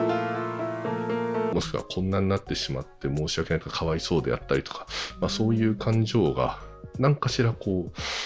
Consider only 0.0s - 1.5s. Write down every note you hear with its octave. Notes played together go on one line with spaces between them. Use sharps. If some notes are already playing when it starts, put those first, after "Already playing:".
Already playing: A#2 F3 A3 E4
F4
F4
E4
A#2 F3 A3 A#3
A#3
A3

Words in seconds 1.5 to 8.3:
もしくはこんなになってしまって申し訳ないとか、かわいそうであったりとか、まあそういう感情が、何かしらこう、